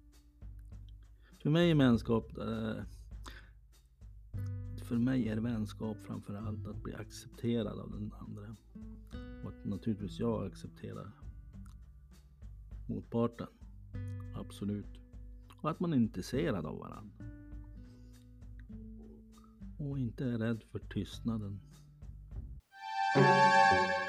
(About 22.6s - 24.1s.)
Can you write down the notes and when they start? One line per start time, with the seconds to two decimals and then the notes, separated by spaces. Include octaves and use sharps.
22.70 G5 A5
23.15 C#3 F#3 G3 C#5
23.71 F#2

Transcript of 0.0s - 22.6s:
För mig är vänskap eh, för mig är vänskap framför allt att bli accepterad av den andra. Att naturligtvis jag accepterar motparten. Absolut. Och att man är intresserad av varandra. Och inte är rädd för tystnaden.